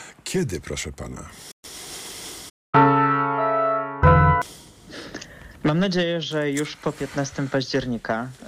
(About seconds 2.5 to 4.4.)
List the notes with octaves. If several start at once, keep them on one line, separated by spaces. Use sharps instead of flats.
C#3 A4 E6
E5
E1 D3 E3 B4 F5 E6